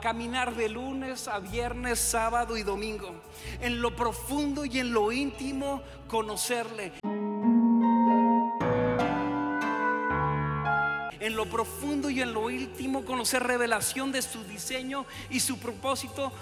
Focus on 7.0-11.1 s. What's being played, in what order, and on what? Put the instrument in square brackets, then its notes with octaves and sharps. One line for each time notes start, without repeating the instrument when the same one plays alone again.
[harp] G#3 D#4 E4
B2 A#3
C5 A#5
G#4 A#4 D#5 F5
[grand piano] A1 B2 [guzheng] D5
[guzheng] G3 B3 D4 [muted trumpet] B4 [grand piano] F5
[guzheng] A3 C5 D5
[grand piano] D2
[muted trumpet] F5 [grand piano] G#5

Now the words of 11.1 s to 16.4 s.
en lo profundo y en lo íntimo conocer revelación de su diseño y su propósito